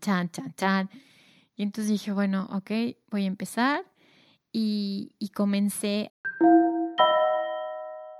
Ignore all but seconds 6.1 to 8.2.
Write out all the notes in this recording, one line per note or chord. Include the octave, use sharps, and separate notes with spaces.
G6
E4 F5
D#5 F#5 B5 E6 A#6 G7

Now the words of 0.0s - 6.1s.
chan, chan, chan. Y entonces dije, bueno, ok, voy a empezar. Y, y comencé